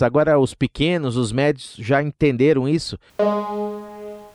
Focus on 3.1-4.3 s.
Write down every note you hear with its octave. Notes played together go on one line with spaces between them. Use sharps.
G#3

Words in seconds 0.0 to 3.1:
Agora, os pequenos, os médios já entenderam isso?